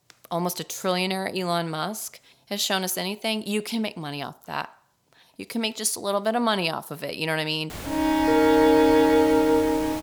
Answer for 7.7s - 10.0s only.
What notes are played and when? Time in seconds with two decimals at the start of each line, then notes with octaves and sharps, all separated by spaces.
7.87 C#4 D#4
8.28 A#4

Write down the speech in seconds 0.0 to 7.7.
almost a trillionaire, Elon Musk, has shown us anything, you can make money off that you can make just a little bit of money off of it. You know what I mean?